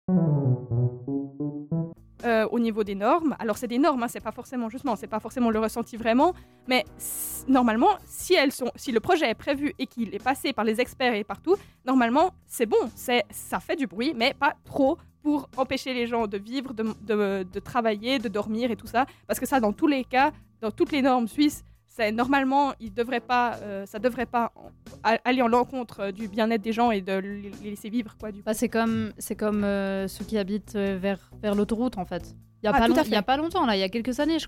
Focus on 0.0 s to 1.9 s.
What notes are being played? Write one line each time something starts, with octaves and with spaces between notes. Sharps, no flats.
F#3
E3
D3
C#3
B2
A#2
B2
C#3
D3
E3